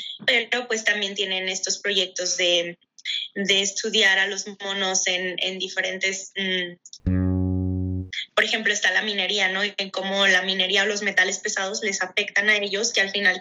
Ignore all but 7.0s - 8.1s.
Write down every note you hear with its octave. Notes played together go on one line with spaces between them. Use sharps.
F#2